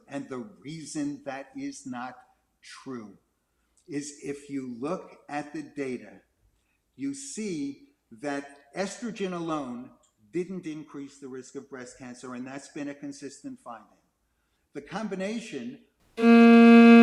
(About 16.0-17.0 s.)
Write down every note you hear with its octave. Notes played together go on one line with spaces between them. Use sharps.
A#3